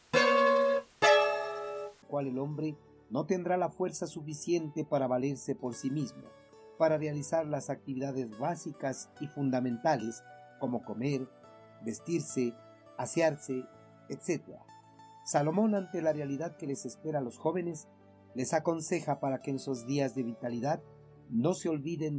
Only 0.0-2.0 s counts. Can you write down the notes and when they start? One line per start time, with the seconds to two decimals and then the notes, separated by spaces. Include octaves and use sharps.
0.13 A#3 C5 C#5
1.02 G#4 D5 E5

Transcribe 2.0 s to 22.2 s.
cual el hombre no tendrá la fuerza suficiente para valerse por sí mismo, para realizar las actividades básicas y fundamentales como comer, vestirse, asearse, etc. Salomón, ante la realidad que les espera a los jóvenes, les aconseja para que en esos días de vitalidad no se olviden